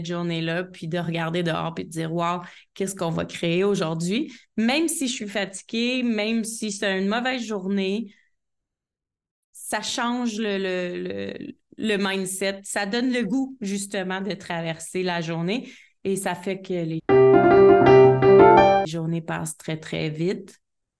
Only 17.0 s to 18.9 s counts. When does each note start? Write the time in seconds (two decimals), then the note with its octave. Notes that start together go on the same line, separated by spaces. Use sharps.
17.09 C3 G4
17.33 G3 F4
17.43 F4
17.51 G4
17.57 G3
17.69 F4
17.81 C3
17.86 G4
18.04 C3
18.22 G4
18.28 G3
18.39 F4 A4
18.52 G3
18.57 D5 G5